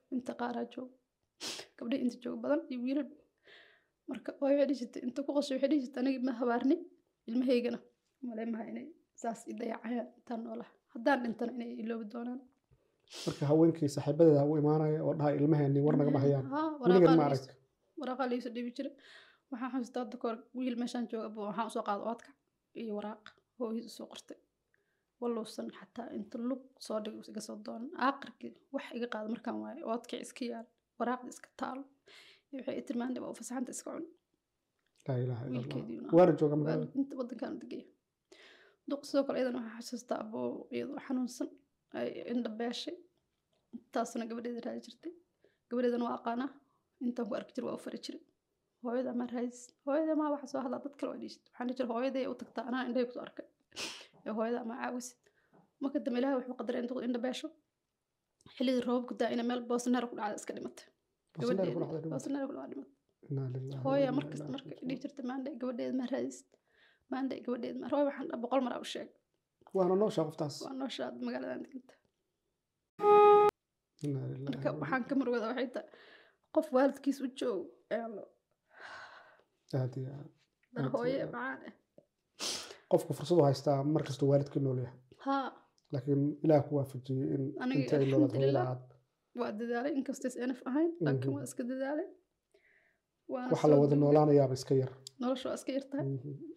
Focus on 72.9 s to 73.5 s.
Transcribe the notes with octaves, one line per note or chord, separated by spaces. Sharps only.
G#4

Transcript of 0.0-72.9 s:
inta qaaraa joogo. Gabdhihi inta joogo badan iyo wiilal marka hooyo waxay dhihi jirtay inta ku qoshay waxay dhihi jirtay aniga ma habaarni ilmahaygana maleemaha inay saas i dayacayaan intaan noolaha. Haddaan dhintana inay iloobi doonaan marka haweenkii saaxiibadeeda u imaanaya oo dhaha ilmaheeni war nagama hayaan. Waraqaa ma arag. waraqaa liiso dhibi jira waxaan xasuustaa hadda kahor wiil meeshaan jooga buu waxaan u soo qaada oodka iyo waraaq. Hooyadiis u soo qortay. Waluusan xataa inta lug soo dhig iga soo doonan aakhirkii wax iga qaada markaan waayo oodkii iska yaal waraaqda iska taalo iyo waxay i waa u fasaxanta iska cun jooga wadankaan degaya. Duq sidoo kale iyadan waxaa xasuustaa aboo iyadoo xanuunsan ay indha beeshay intaasna gabadheeda raadi jirtay gabadheedana waa aqaanaa intaan ku arki jira waa u fari jiray hooyada maa raadis hooyada maa waxa soo hadlaa dad kale waa dhiishid waxaan jira hooyaday u tagtaa anaa indhahay ku soo arkay ee hooyada ama caawisid marka dambe ilaahay wuxuu qadaray in duq indha beesho xilligii roobabku daa ina meel boosneer ku dhacda iska dhimatay gabadheeda boosneer ku dhacda dhimatay hooya ilaihi marka dhihi jirta maandhe gabadheed maa raadisid maandhe gabadheed maa hooya waxaan boqol mar aa u sheeg waana nooshaa qoftaas waa nooshaad magaaladan deganta